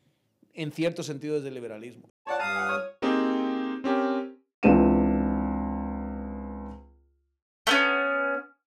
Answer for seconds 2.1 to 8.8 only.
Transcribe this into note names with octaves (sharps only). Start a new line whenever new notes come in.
C#5 D5 F#5 A5
G2 F5 A5 A#5 D#6
F#5 G#5
C#5
A#3 C4 D#4 G4 G#4 C5
C4 C#4 G4 A#4
C#2 E3 C4 D4 D#7 E7
A3 B3 C#4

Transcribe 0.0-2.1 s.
en cierto sentido desde el liberalismo.